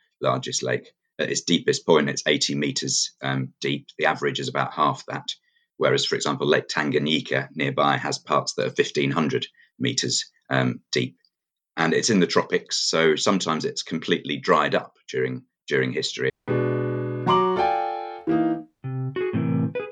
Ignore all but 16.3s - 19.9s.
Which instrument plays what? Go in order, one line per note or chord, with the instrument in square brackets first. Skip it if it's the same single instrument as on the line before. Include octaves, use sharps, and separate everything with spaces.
[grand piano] B2 G#3 D4
F#3 F#4 A#5 C6 D6 F#7
F4 A4 D5 G5 G#5
E3 A#3 D#4
[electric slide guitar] C3
F#4 G#4
A2 C3 D#3 E3 A#4
G#4 B4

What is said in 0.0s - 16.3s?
largest lake. At its deepest point, it's 80 meters um, deep. The average is about half that. Whereas, for example, Lake Tanganyika nearby has parts that are 1500 meters um, deep. And it's in the tropics, so sometimes it's completely dried up during during history.